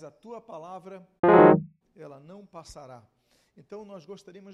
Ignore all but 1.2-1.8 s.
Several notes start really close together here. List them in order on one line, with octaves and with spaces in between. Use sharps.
F3 G#3 F#3 D#3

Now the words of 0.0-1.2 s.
a tua palavra,